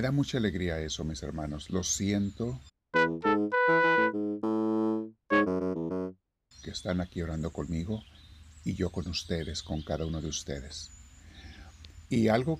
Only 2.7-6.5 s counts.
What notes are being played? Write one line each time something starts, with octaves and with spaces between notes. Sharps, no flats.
E2 B4
G#2 A4
B4
E3
E3
A2
G#2
A2
G#2 C#5
F#2
F#2
E2
F#2